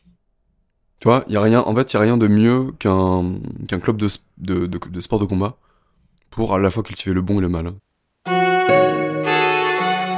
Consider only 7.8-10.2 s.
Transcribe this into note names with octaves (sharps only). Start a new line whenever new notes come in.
F3 F#4
D#3 C#5
F#4 G#4 A4
F#3 F#5